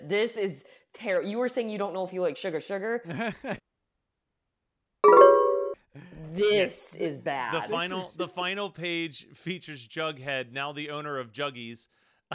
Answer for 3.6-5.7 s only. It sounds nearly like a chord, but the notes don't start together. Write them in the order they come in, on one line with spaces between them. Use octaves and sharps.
G#4 F4 B4 G4 C#5